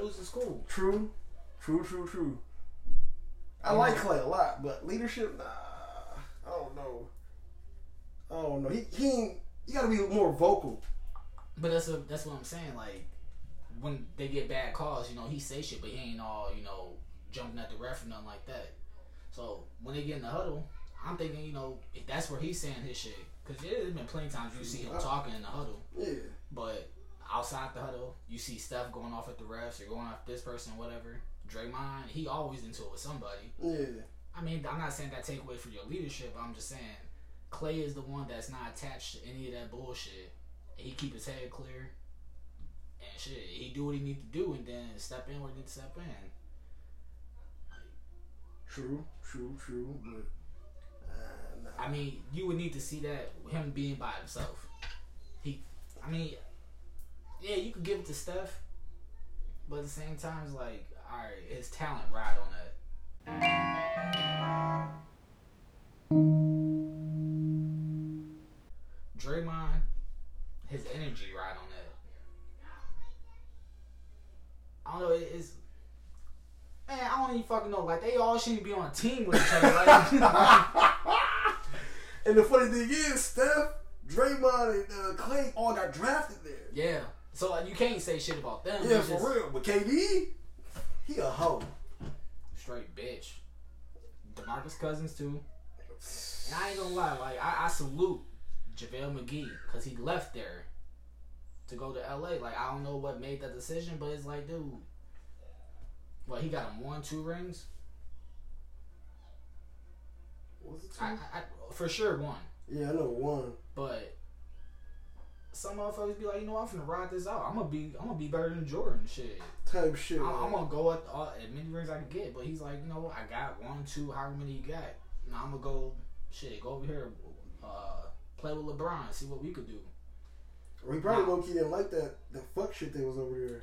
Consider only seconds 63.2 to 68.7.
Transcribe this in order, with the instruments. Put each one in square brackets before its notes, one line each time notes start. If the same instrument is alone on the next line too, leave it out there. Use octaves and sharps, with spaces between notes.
[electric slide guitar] F2 D#3 [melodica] A#3
[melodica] F#4 G#5 B5 [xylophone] F5 D7 F7
[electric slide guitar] B4 E5
[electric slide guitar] F3 [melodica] D#5 G5
[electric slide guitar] D#3 G4 C5 [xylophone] F#7
[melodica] C#4 E4
[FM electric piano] D#3 D#4